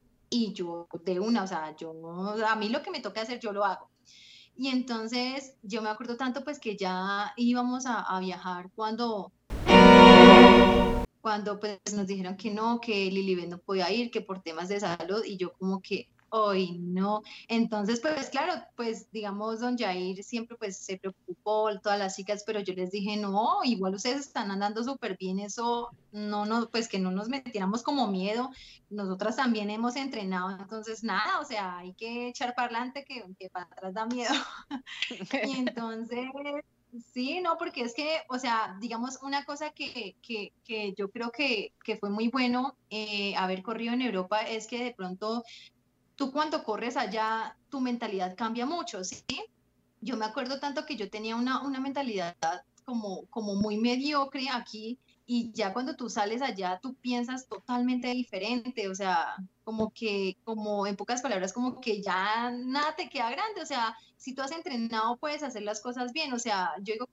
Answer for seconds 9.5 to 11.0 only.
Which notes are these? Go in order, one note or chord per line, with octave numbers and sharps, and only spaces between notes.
F#3 G#3 B3 F#4 A#4 D5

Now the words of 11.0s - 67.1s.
cuando pues nos dijeron que no, que Lilibet no podía ir, que por temas de salud, y yo como que, hoy no. Entonces, pues claro, pues digamos, don Jair siempre pues se preocupó, todas las chicas, pero yo les dije, no, igual ustedes están andando súper bien, eso no, no, pues que no nos metiéramos como miedo, nosotras también hemos entrenado, entonces nada, o sea, hay que echar para adelante que, que para atrás da miedo. y entonces... Sí, no, porque es que, o sea, digamos, una cosa que, que, que yo creo que, que fue muy bueno eh, haber corrido en Europa es que de pronto tú cuando corres allá, tu mentalidad cambia mucho, ¿sí? Yo me acuerdo tanto que yo tenía una, una mentalidad como, como muy mediocre aquí y ya cuando tú sales allá, tú piensas totalmente diferente, o sea, como que, como en pocas palabras, como que ya nada te queda grande, o sea, si tú has entrenado, puedes hacer las cosas bien, o sea, yo digo,